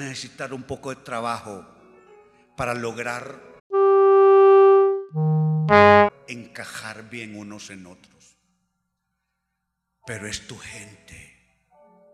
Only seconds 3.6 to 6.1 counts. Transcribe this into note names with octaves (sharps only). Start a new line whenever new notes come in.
G4
D#3
G2 G#3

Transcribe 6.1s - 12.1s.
encajar bien unos en otros. Pero es tu gente.